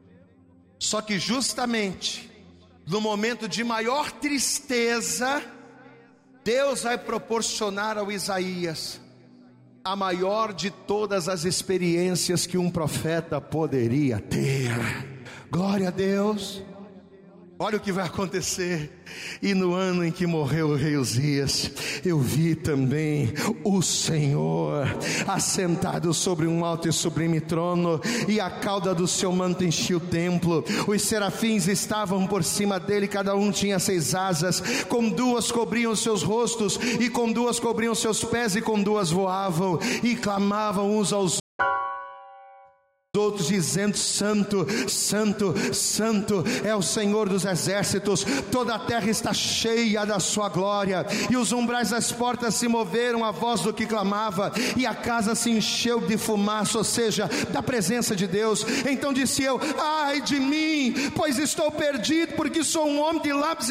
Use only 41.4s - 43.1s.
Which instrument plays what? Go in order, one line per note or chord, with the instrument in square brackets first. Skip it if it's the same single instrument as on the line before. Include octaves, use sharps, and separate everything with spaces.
[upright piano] C#5 G5 B5 C#6 F6 F#6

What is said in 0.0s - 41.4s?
Só que justamente no momento de maior tristeza, Deus vai proporcionar ao Isaías a maior de todas as experiências que um profeta poderia ter. Glória a Deus. Olha o que vai acontecer. E no ano em que morreu o rei Uzias, eu vi também o Senhor assentado sobre um alto e sublime trono, e a cauda do seu manto enchia o templo. Os serafins estavam por cima dele, cada um tinha seis asas, com duas cobriam seus rostos, e com duas cobriam seus pés, e com duas voavam, e clamavam uns aos